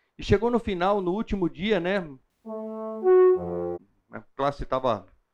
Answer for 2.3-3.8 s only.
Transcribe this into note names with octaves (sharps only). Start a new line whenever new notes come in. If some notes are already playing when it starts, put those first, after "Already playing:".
A3
F#4
F2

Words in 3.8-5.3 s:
a classe estava